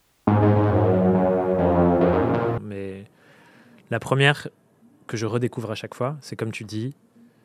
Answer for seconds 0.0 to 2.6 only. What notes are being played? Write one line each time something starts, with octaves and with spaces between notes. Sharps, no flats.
G#2
G#2
G#2
F#2
F#2
F2
F#2
G#2
A#2
A#2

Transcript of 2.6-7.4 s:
Mais la première que je redécouvre à chaque fois, c'est comme tu dis,